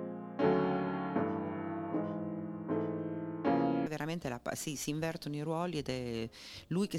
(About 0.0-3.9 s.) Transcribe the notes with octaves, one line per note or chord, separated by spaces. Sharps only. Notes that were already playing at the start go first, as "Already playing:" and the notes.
Already playing: A#2 F3 G#3 C4
D#2 D3 F#3 A3 C#4
A1 G2 E3 A3 D4
G#2 E3 G#3
G#2 E3 A3
E2 C#3 F3 A#3 C#4